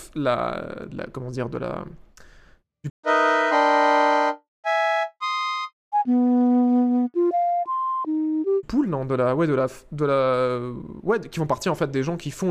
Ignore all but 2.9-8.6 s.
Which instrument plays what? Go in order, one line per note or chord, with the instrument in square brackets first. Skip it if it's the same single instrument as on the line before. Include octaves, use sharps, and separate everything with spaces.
[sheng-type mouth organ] D#4 A#4 B4 D#5 E5
D4 A#4 D#5 G5 B5 C6
E5 G#5
C6 D#6
[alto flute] G#5
B3
F4
F5
C6
D#4
G4